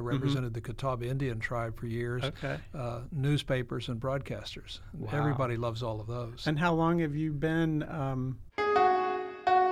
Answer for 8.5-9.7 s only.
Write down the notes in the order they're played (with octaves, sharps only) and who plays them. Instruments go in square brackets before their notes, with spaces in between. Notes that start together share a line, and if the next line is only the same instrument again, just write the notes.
[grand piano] G#4
F#4
F#4